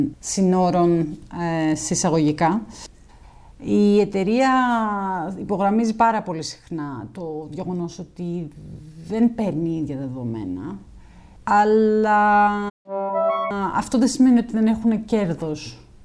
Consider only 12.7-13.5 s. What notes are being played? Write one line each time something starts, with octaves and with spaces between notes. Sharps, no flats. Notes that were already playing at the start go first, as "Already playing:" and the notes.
G3
E5
C#6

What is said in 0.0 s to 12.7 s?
συνόρων ε, συσσαγωγικά. Η εταιρεία υπογραμμίζει πάρα πολύ συχνά το γεγονός ότι δεν παίρνει ίδια δεδομένα, αλλά